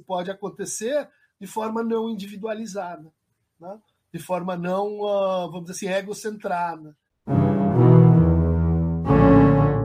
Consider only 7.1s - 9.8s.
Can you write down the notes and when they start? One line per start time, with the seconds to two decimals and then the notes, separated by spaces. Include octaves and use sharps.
7.28 G2 C#3 E3
7.74 B2 D#3 E3
8.23 E2
9.07 A#1 A2 D3 C#4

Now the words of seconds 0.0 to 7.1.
pode acontecer de forma não individualizada, né? de forma não, uh, vamos dizer assim, egocentrada,